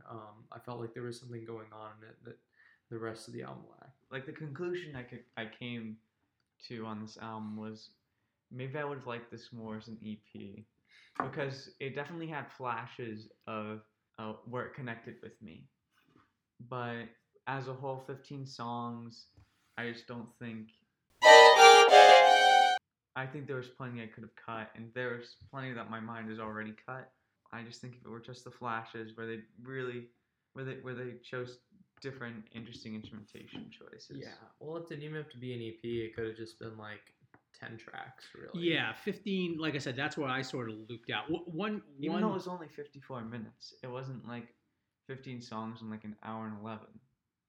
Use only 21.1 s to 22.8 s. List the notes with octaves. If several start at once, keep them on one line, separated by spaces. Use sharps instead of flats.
A#4 D5 D#5 G5 A5 B5
G#4 A#4 G5 D6 F6
G#4 C5 D5 D#5 F5 F#5
F#5 G5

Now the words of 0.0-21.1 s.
Um, I felt like there was something going on in it that the rest of the album lacked. like the conclusion I could I came to on this album was maybe I would have liked this more as an EP because it definitely had flashes of uh, where it connected with me, but as a whole, 15 songs, I just don't think.